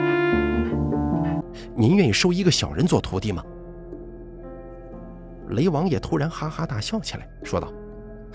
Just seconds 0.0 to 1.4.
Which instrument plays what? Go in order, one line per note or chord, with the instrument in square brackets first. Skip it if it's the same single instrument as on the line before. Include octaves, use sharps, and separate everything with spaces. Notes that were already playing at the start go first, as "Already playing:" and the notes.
Already playing: [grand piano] D3 E4 [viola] F4
[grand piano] D3
D2
D#2
D3
D3
E3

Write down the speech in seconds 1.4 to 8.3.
您愿意收一个小人做徒弟吗？雷王爷突然哈哈大笑起来，说道